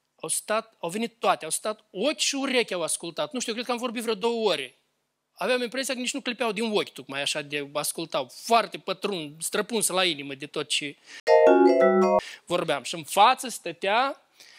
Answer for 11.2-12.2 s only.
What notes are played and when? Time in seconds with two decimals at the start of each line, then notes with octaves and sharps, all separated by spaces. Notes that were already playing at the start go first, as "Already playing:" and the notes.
11.27 A#4 C5 D#5 F5 A5
11.47 C#4 F4 F#4 G#5
11.66 B4 C5 E5
11.80 G3 F#4 E6
12.02 C5 D#5 F5 A#5 C#6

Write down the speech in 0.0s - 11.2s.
au stat, au venit toate, au stat ochi și urechi au ascultat. Nu știu, cred că am vorbit vreo două ore. Aveam impresia că nici nu clipeau din ochi, tocmai așa de ascultau. Foarte pătrun, străpuns la inimă de tot ce